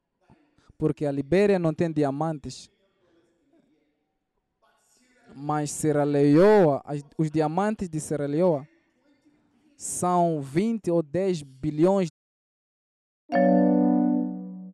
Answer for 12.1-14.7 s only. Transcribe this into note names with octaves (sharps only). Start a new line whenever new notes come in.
F#3 B3 D4 C#5 F5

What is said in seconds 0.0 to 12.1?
Porque a Libéria não tem diamantes. Mas Sierra Leoa, os diamantes de Sierra Leoa são 20 ou 10 bilhões